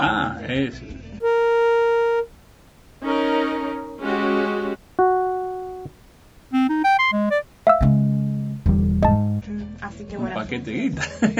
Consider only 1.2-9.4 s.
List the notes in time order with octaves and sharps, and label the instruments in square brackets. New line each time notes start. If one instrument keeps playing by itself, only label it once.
[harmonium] A#4
[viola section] C#4 D#4 A#4
G#3 C#4 F#4 G4
[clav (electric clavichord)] F#4
[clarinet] C4
D#4
G5
C6
G#3
D5
[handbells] E5 F5 E6
[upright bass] C#3 G#3
[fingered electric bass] E1 E2 G3 [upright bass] D3
[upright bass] G#2 [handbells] D#5 A5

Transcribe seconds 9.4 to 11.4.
Así que un bueno, paquete de guita.